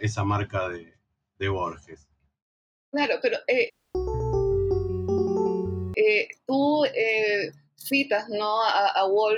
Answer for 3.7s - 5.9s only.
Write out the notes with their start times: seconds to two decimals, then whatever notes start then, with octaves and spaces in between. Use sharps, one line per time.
3.95 C2 F#4
4.07 A4
4.14 B2
4.20 A4
4.32 G1 G4
4.51 F#2
4.71 F#2 F#4
4.89 F#3
5.08 A3 G4
5.18 F#4
5.27 F#3 G4
5.37 A4
5.46 F#3 F#4
5.65 F#2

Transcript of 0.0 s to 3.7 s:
esa marca de, Borges. Claro, pero eh,